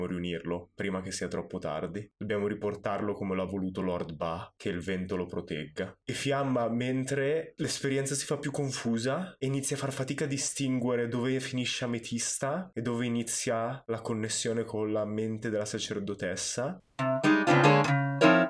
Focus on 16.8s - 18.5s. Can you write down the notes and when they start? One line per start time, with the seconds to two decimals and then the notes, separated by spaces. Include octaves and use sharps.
16.99 C3
17.23 G3 G#3 D#4
17.47 A2 C#3 B3 C4 D4 F4
17.64 D3 G#3 A#3 D4 G#4 C#5
17.84 A#2 C#3
18.21 F3 C4 D#4 E4 A#4 C#5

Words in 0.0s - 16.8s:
riunirlo prima che sia troppo tardi. Dobbiamo riportarlo come l'ha voluto Lord Ba, che il vento lo protegga. E Fiamma, mentre l'esperienza si fa più confusa, inizia a far fatica a distinguere dove finisce Ametista e dove inizia la connessione con la mente della sacerdotessa.